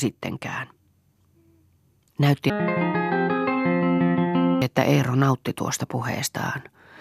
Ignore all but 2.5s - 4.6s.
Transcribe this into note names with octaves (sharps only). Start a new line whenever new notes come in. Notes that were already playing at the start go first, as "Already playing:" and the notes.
Already playing: G#3
F3
C5
F3 D#4
F3 G#4
C4 G4
C4 G#4
C4 C5
F3
C4
F3
F3
C4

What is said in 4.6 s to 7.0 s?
että Eero nautti tuosta puheestaan.